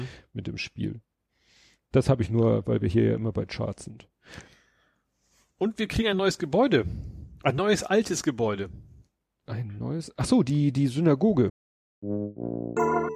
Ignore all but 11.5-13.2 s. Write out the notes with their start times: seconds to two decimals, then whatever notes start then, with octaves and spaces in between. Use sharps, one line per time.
12.03 G#2
12.37 A#1
12.77 D#2 A#3 F4 A4 B5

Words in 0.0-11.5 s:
mit im Spiel. Das habe ich nur, weil wir hier ja immer bei Charts sind. Und wir kriegen ein neues Gebäude. Ein neues altes Gebäude. Ein neues. Ach so, die die Synagoge.